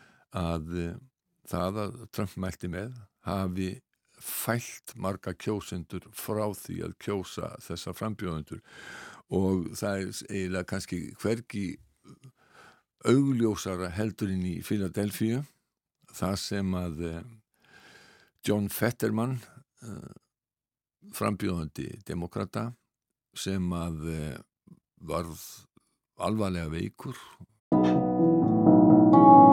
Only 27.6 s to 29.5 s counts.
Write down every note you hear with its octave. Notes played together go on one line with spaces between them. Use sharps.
B1 B3
B1
E3
A2
B1
B1
E3 C#4
A2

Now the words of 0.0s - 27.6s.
að eh, það að Trump mælti með hafi fælt marga kjósendur frá því að kjósa þessa frambjöfundur og það er eiginlega kannski hvergi augljósara heldurinn í Philadelphia það sem að eh, John Fetterman uh, frambjóðandi demokrata sem að uh, varð alvarlega veikur